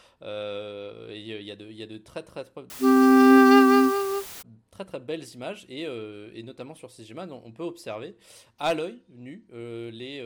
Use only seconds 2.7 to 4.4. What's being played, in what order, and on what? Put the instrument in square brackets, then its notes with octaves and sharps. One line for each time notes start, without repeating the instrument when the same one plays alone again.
[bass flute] C4 [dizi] G4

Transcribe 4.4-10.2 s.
très très, belles images et, notamment sur ces on peut observer à l'œil nu euh, euh,